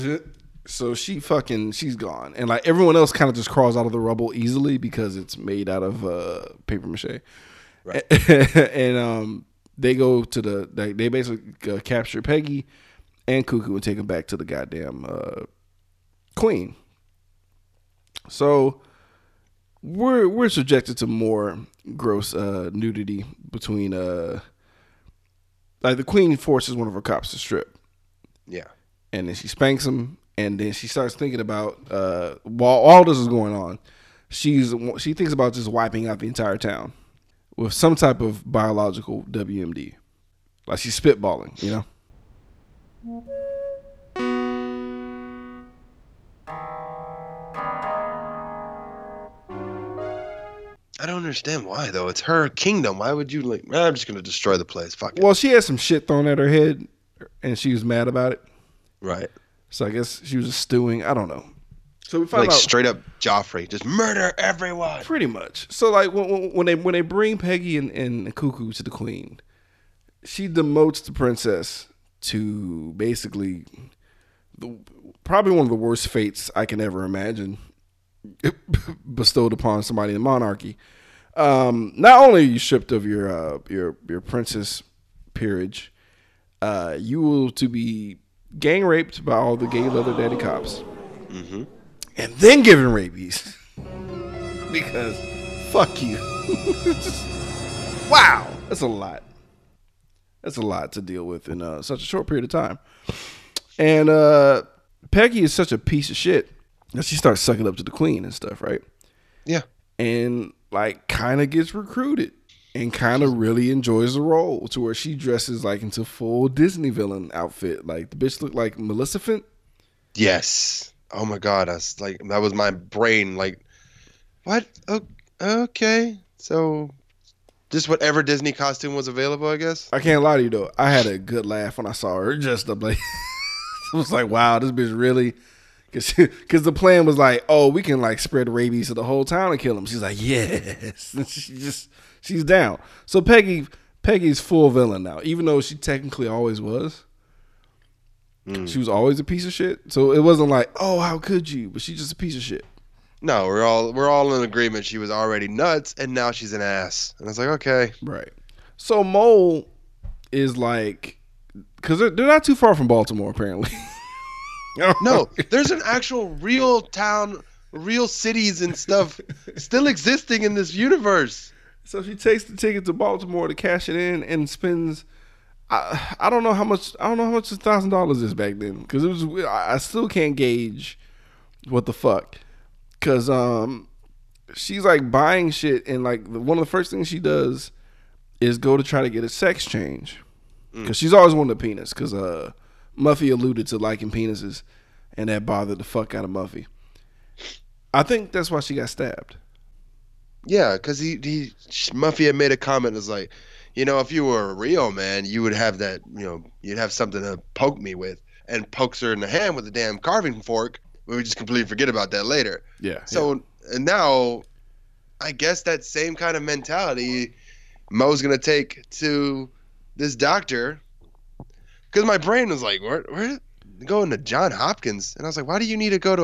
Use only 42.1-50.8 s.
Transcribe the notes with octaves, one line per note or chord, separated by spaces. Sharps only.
A#3
C#5
B3 F#4
D#3 E3
D#3 G3 B3 C#4
D#3 G#3 A#3 B3
G#2 G3 D4 F4 F#4
G#4 D#5 F5 F#5
G#4